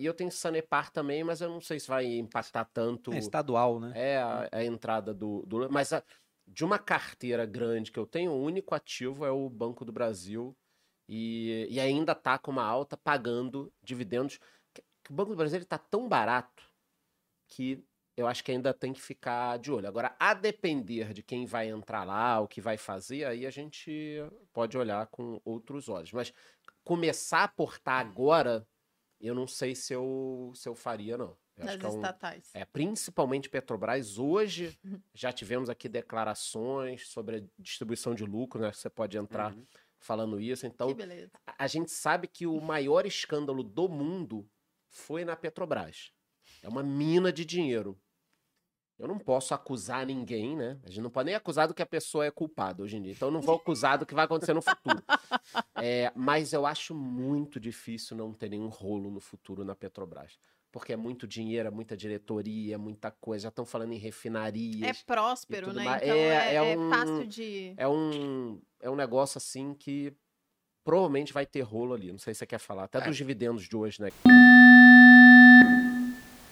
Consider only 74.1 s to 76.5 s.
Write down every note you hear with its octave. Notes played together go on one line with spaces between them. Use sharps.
B3 A6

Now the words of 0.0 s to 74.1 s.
E eu tenho Sanepar também, mas eu não sei se vai impactar tanto. É estadual, né? É a, a entrada do, do. Mas a- de uma carteira grande que eu tenho, o único ativo é o Banco do Brasil. E, e ainda tá com uma alta pagando dividendos. Que- que O Banco do Brasil está tão barato que eu acho que ainda tem que ficar de olho. Agora, a depender de quem vai entrar lá, o que vai fazer, aí a gente pode olhar com outros olhos. Mas começar a aportar agora, eu não sei se eu, se eu faria, não. Eu Das é um- estatais. é, principalmente Petrobras. Hoje já tivemos aqui declarações sobre a distribuição de lucro, né? Você pode entrar Uhum. falando isso. Então, que beleza. a- a gente sabe que o maior escândalo do mundo foi na Petrobras. É uma mina de dinheiro. Eu não posso acusar ninguém, né? A gente não pode nem acusar do que a pessoa é culpada hoje em dia. Então eu não vou acusar do que vai acontecer no futuro. É, mas eu acho muito difícil não ter nenhum rolo no futuro na Petrobras. Porque é muito dinheiro, é muita diretoria, é muita coisa. Já estão falando em É refinarias. próspero, tudo né? mais. Então É, é, é é um- fácil de. É um, é um negócio assim que provavelmente vai ter rolo ali. Não sei se você quer falar. Até É. dos dividendos de hoje, né?